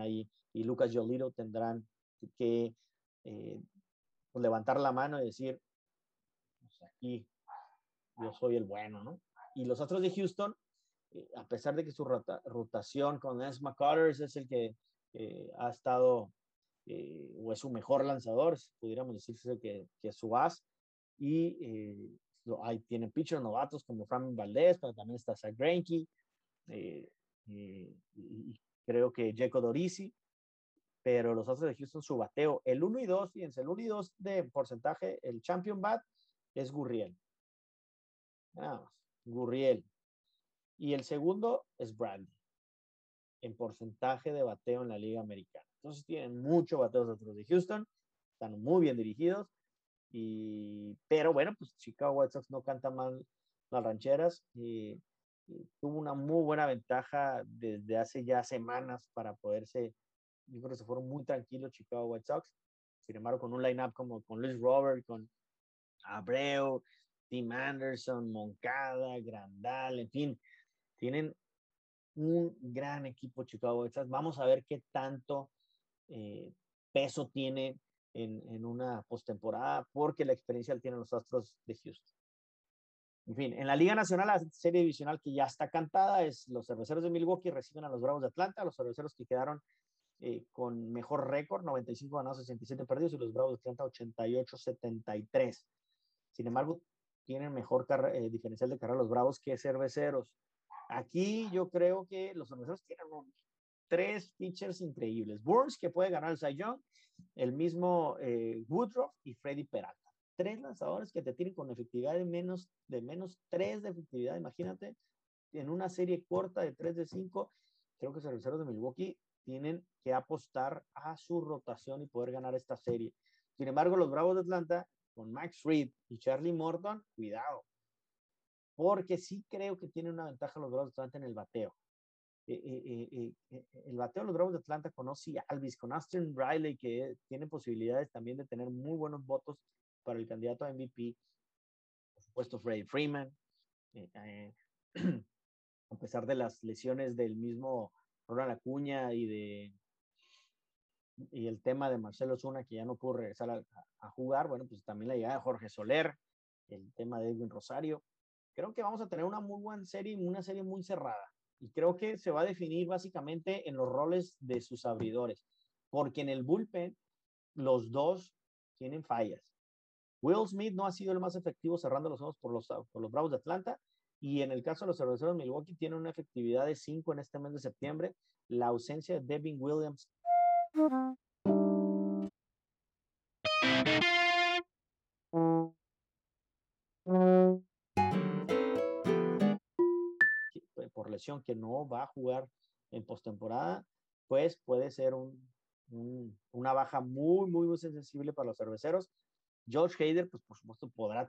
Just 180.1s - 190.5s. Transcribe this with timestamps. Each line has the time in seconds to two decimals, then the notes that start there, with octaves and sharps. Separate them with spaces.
180.26 F5
180.75 D#4
180.90 C4
181.45 G3 D4 D#4 G4 E5
183.46 D#5
183.63 C4 E4
183.86 A3 D#4
184.02 F4
185.34 E3
187.08 F#3
187.97 G2 F#4 F5 G#5 A5
188.11 D3 D#3 F#3 G3 A#3
188.49 C4 C#4 D#4 A4 B4 F5
188.75 E4 C#5
189.04 D3 F3 B3 F4 G4 A4
189.40 D#3 G#3 D4 D5 F#5
189.79 F4
190.21 A6